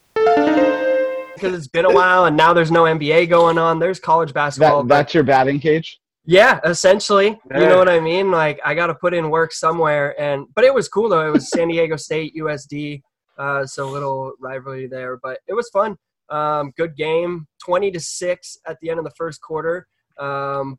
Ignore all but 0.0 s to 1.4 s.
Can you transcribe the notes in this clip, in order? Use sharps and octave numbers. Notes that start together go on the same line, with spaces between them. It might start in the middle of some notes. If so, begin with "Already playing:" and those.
A4
F5
D4
D#4
C5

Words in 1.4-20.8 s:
because it's been a while and now there's no NBA going on. There's college basketball. That, that's your batting cage. Yeah, essentially. Yeah. You know what I mean? Like I got to put in work somewhere, and but it was cool though. It was San Diego State USD, uh, so a little rivalry there, but it was fun. Um, good game, twenty to six at the end of the first quarter. Um,